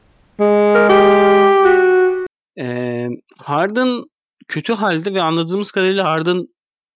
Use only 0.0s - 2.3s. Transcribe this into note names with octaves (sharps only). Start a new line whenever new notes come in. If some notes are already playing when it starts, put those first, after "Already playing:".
G#3
A#4
G4
F#4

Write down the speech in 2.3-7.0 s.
Ee, Harden kötü halde ve anladığımız kadarıyla Harden